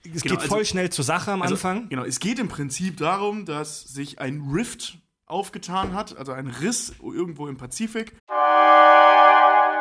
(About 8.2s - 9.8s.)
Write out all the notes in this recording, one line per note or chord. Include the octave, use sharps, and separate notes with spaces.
D#4 G4 D5 F#5 G#5 C6